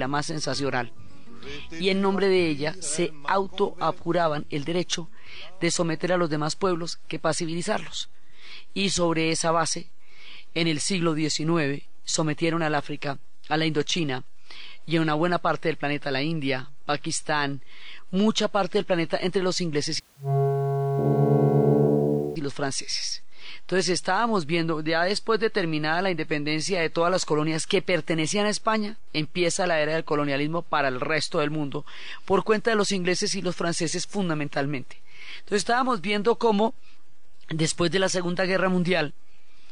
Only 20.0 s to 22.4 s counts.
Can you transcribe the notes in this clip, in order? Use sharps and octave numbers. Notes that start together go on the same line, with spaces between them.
C#3
D2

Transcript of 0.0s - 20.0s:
la más sensacional. Y en nombre de ella se autoapuraban el derecho de someter a los demás pueblos que pasibilizarlos y sobre esa base, en el siglo XIX, sometieron al África, a la Indochina y a una buena parte del planeta, la India, Pakistán, mucha parte del planeta entre los ingleses